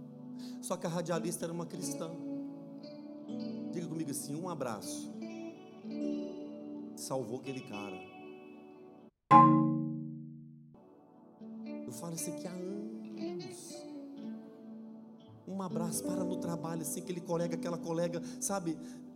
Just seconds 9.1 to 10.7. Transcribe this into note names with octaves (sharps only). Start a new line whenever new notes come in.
D3 F3 A#3 D#4 G#5 C6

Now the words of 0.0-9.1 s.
Só que a radialista era uma cristã. Diga comigo assim: um abraço salvou aquele cara.